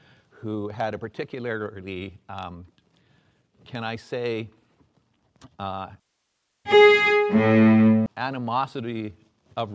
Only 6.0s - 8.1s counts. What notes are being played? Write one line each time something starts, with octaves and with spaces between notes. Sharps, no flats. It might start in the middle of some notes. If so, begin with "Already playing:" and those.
G#4
A2